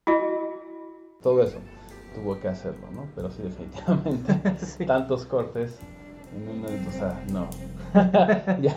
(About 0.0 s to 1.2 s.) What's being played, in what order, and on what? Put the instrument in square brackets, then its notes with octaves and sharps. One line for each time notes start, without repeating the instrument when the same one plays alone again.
[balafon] E4 F#4 D#5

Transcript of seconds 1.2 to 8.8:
todo eso tuvo que hacerlo, ¿no? Pero sí, definitivamente, tantos cortes en un o sea, no. ya